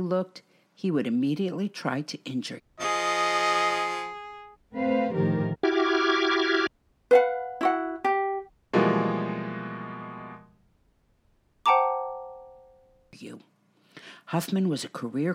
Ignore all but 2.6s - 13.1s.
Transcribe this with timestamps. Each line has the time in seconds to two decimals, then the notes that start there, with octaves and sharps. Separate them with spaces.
2.80 F3 G#4 D#5
4.74 A3 C4 B4 C5 F5
5.15 A2 D3 D#3 F3 G4 A#4
5.63 E4 F#4 G4 D6 F6 G#6
7.11 B4 F5 F#5
7.61 E4 F#4 F#5
8.04 G4
8.73 B2 E3 F3 G3 G#3 A#3
11.66 C5 F#5 G5 A5 A#5 D6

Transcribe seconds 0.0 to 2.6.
looked, he would immediately try to injure